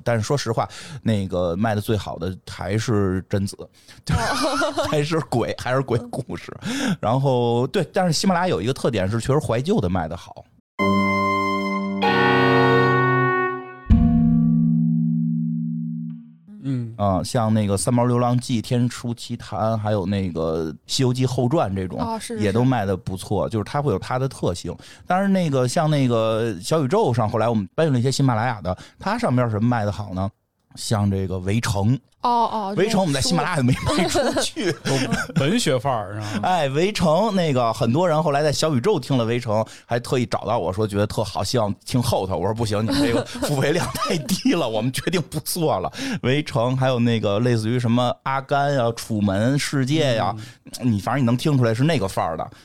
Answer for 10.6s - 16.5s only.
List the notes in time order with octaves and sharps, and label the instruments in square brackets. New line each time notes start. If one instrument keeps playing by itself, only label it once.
[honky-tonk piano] G2 [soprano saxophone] C6
[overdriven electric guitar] C3 G#5 [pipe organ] F#4 [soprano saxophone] A#4
[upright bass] E3 A#3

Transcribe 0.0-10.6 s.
但是说实话，那个卖的最好的还是贞子，还是鬼，还是鬼故事。然后对，但是喜马拉雅有一个特点是，确实怀旧的卖的好。